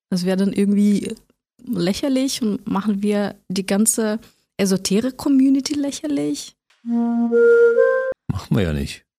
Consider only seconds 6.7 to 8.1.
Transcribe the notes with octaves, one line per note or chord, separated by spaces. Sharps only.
A#3
A#4
C5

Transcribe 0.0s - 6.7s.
Das wäre dann irgendwie lächerlich und machen wir die ganze Esoterik-Community lächerlich?